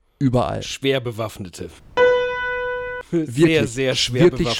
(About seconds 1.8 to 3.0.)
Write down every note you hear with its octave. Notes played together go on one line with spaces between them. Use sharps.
B4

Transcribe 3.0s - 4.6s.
Wirklich, sehr, sehr schwer wirklich bewaffnete.